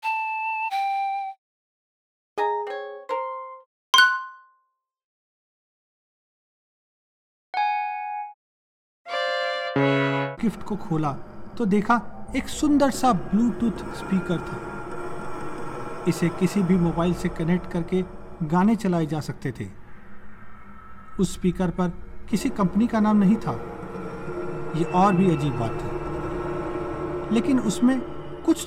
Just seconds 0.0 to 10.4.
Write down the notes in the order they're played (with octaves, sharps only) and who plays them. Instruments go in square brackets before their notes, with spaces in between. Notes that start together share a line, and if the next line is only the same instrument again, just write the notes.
[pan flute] A5
G5
[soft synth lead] G#4 [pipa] D#5 G#5 A#5
[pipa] C4 C#5
[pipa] A#4 C5 [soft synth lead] C6
[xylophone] C6 F#6
[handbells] F#5 G#5
[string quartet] C5 D5 F5
[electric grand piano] C#3 [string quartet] B4 C#5 E5